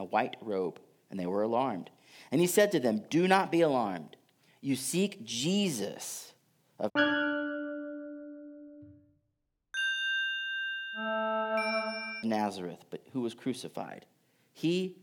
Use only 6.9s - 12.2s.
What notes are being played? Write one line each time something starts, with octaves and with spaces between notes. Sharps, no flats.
D4 D5 F6 F#6 G#6
G6 F7
A3
D7